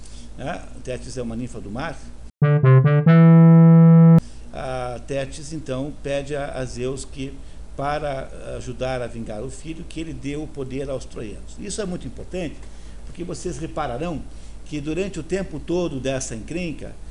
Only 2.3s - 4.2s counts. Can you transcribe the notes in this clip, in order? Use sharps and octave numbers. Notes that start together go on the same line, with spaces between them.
D3
C3
D3
E3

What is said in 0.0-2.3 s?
né? Tétis é uma ninfa do mar,